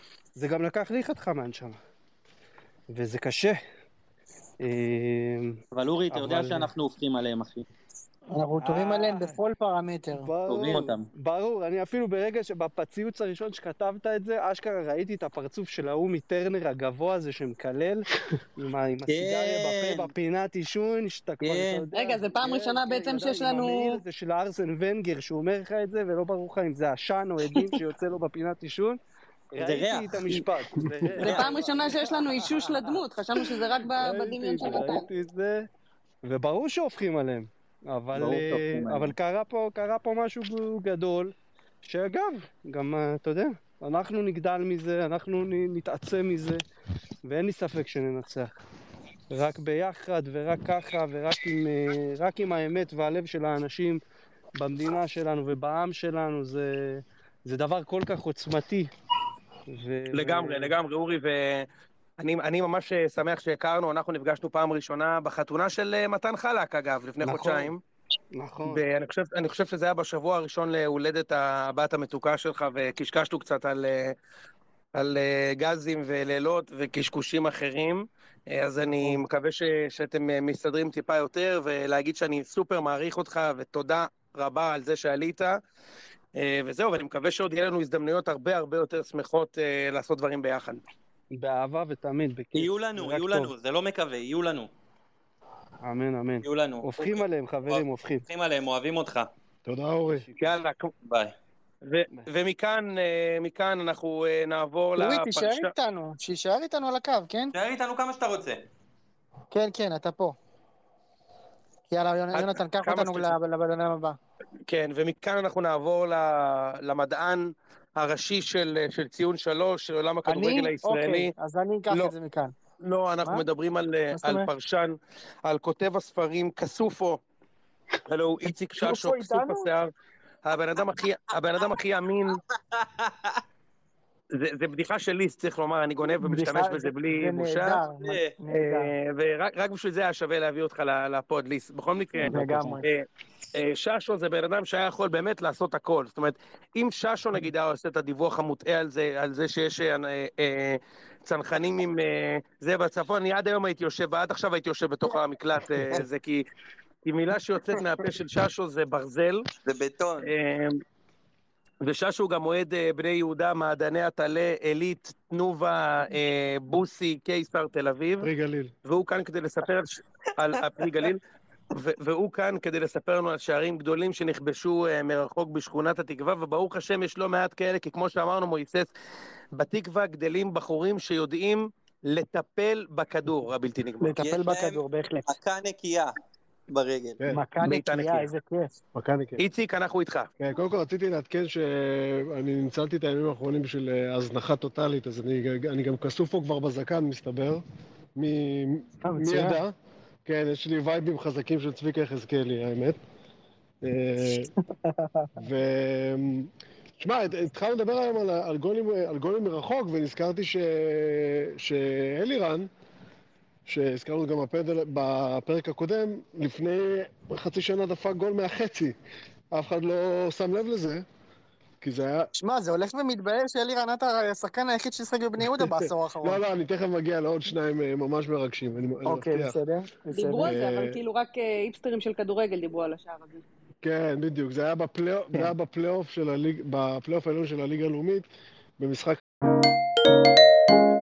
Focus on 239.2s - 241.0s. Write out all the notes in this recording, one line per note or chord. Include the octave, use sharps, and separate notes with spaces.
C#3 A#3 D#4
F5
A#4
C#3 A#3 D#4 C#5
F5
D#5
G#3 C#4 F4 G#4 F5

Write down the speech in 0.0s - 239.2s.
זה גם לקח לי חתיכה מהנשמה. וזה קשה. אה, אבל אורי, אתה יודע אבל- שאנחנו הופכים עליהם, אחי. אנחנו טובים אה. עליהם בכל פרמטר. ברור. ברור, אני אפילו ברגע שבציוץ הראשון שכתבת את זה, אשכרה ראיתי את הפרצוף של ההוא מטרנר הגבוה הזה שמקלל, עם עם הסיגריה בפה, בפינת עישון, שאתה כבר, כן. אתה יודע, רגע, זה פעם כן, ראשונה כן, בעצם יודע, שיש עם לנו- המעיל הזה של ארסן ונגר, שהוא אומר לך את זה, ולא ברור לך אם זה עשן או עדים שיוצא לו בפינת עישון. זה ראיתי. את המשפט. זה זה ריח. פעם ראשונה שיש לנו אישוש לדמות, חשבנו שזה רק בדמיון של זה, נתן. ראיתי את זה, וברור שהופכים עליהם. אבל, אה. אבל קרה, פה, קרה פה משהו גדול, שאגב, גם, אה, אתה יודע, אנחנו נגדל מזה, אנחנו נתעצם מזה, ואין לי ספק שננצח. רק ביחד ורק ככה ורק עם, אה, רק עם האמת והלב של האנשים במדינה שלנו ובעם שלנו, זה, זה דבר כל כך עוצמתי. ו... לגמרי, לגמרי, אורי, ואני אני ממש אה, שמח שהכרנו, אנחנו נפגשנו פעם ראשונה בחתונה של אה, מתן חלק, אגב, לפני נכון. חודשיים. נכון. ואני חושב, אני חושב שזה היה בשבוע הראשון להולדת הבת המתוקה שלך, וקשקשנו קצת על, אה, על גזים ולילות וקשקושים אחרים. אז אני מקווה ש, שאתם מסתדרים טיפה יותר, ולהגיד שאני סופר מעריך אותך, ותודה רבה על זה שעלית. וזהו, ואני מקווה שעוד יהיה לנו הזדמנויות הרבה הרבה יותר שמחות לעשות דברים ביחד. באהבה ותמיד, בכיף. יהיו לנו, יהיו טוב. לנו, זה לא מקווה, יהיו לנו. אמן, אמן. יהיו לנו. הופכים עליהם, חברים, הופכים. הופכים עליהם, אוהבים אותך. תודה אורי. יאללה, ביי. ומכאן אה, מכאן אנחנו אה, נעבור אורי, תישאר. איתנו, שיישאר איתנו על הקו, כן? תשאר איתנו כמה שאתה רוצה. כן, כן, אתה פה. יאללה, יונ- יונתן, קח אותנו לבן הבא. כן, ומכאן אנחנו נעבור למדען הראשי של, של ציון שלוש, של עולם הכדורגל אני? הישראלי. אוקיי, אז אני אקח לא. את זה מכאן. לא, אנחנו מה? מדברים על, על? פרשן, על כותב הספרים כסופו. הלו הוא איציק כסופו ששו, כסוף? השיער. הבן אדם הכי אמין. זה, זה בדיחה של ליסט, צריך לומר, אני גונב ומשתמש בזה זה- בלי זה בושה. נהדר, אה, נהדר. ורק רק בשביל זה היה שווה להביא אותך לפוד ליסט. בכל מקרה, לגמרי. אה, אה, ששו זה בן אדם שהיה יכול באמת לעשות הכל. זאת אומרת, אם ששו נגיד היה עושה את הדיווח המוטעה על זה, על זה שיש צנחנים עם זה בצפון, אני עד היום הייתי יושב, ועד עכשיו הייתי יושב בתוך המקלט, זה כי... כי מילה שיוצאת מהפה של ששו זה ברזל. זה בטון. אה, וששו הוא גם אוהד אה, בני יהודה, מעדני עטלה, עילית, תנובה, אה, בוסי, קיסר, תל אביב. פרי גליל. והוא כאן כדי לספר על, ש- על על פרי גליל, והוא כאן כדי לספר לנו על שערים גדולים שנכבשו אה, מרחוק בשכונת התקווה, וברוך השם יש לא מעט כאלה, כי כמו שאמרנו מויסס, בתקווה גדלים בחורים שיודעים לטפל בכדור הבלתי נגמר. לטפל יש להם- בכדור, בהחלט. מכה נקייה ברגל. כן, מכה נקייה, נקייה. איזה כיף. מכבי כן. איציק, אנחנו איתך. כן, קודם כל רציתי לעדכן שאני ניצלתי את הימים האחרונים בשביל אה, הזנחה טוטאלית, אז אני, אני גם כסוף פה כבר בזקן, מסתבר. מי, אה, מי. ידע? כן, יש לי וייבים חזקים של צביקה יחזקאלי, האמת. אה, ו... תשמע, הת- התחלנו לדבר היום על, על, גולים, על גולים מרחוק, ונזכרתי ש... שאלירן, שהזכרנו גם בפדל, בפרק הקודם, לפני חצי שנה דפק גול מהחצי. אף אחד לא שם לב לזה, כי זה היה... שמע, זה הולך ומתבהר שאלירן עטר השחקן היחיד ששיחק בבני יהודה בעשור האחרון. לא, לא, אני תכף מגיע לעוד שניים אה, ממש מרגשים, אוקיי. בסדר. דיברו על זה, אה, אבל כאילו רק אה, היפסטרים של כדורגל דיברו על השער הזה. כן, בדיוק, זה היה בפלייאוף, זה היה בפלייאוף של הליג, בפלייאוף העליון של הליגה הלאומית, במשחק